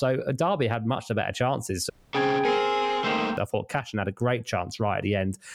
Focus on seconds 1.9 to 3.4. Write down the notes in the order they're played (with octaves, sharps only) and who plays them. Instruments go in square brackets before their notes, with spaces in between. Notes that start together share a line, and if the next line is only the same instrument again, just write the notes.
[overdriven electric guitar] C#3 C4 [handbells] G#4 G5 G#6
[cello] C4 [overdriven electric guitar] G#4 [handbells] A#4
[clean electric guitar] D#3 C5 [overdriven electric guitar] A3 A#3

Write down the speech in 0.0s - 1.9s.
So uh, Derby had much the better chances.